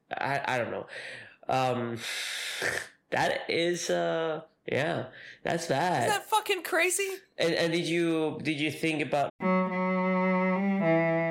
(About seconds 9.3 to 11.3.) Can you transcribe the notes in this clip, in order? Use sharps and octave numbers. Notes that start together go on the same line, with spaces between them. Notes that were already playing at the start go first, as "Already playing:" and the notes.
F#3
F#3
G3
E3